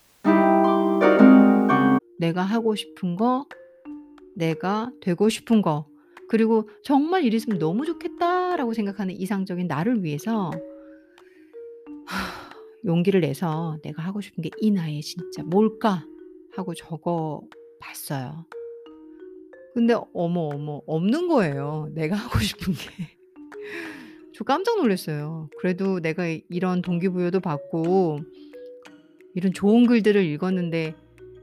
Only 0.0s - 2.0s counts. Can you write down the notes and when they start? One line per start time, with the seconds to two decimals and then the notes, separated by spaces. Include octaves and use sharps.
0.24 G3 D#4 E4 G4
0.64 C6 D6
1.01 D#4 F4 F#4 A#4 C5 D5
1.19 G#3 C4 D#4 F#4 G#4 A#4
1.69 C#3 C#5 F#5 C#6 D6 G6